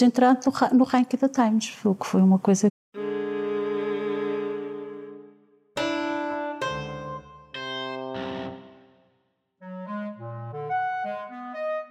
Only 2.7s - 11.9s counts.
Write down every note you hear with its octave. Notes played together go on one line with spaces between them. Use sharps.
D3 G#3
D4 E4
C#2 D3 C5
C3 C5
C2 F#2
F#3
G#3
A#2
D3
F#5
G#3
B3
D#5